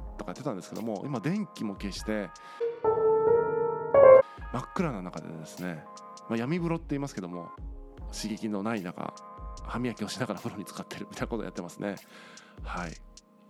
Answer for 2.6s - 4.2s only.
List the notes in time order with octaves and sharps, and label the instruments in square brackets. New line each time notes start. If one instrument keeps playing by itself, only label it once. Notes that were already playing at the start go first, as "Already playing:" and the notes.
Already playing: [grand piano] A#4
A4
A#4
C#5
C5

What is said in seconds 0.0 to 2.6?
とかやってたんですけども今電気も消して